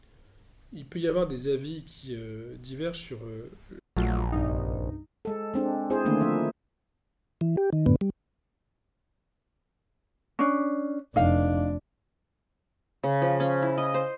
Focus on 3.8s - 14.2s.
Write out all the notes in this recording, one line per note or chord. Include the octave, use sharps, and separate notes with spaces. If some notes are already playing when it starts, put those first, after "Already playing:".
A#1 F#3 A3 F4
C2 G2 D#4
G#3 A4
G#3 C4 D4
C4 E4 G#4 C5
D3 D#3 A3 A#3 D4
F3 E5
E3
G4
D#3
F#2 A2 D3 B3
G3
C#4 D4
F1 D4 D#4 F5
C#3
F3
C#4
E4
D#5
C5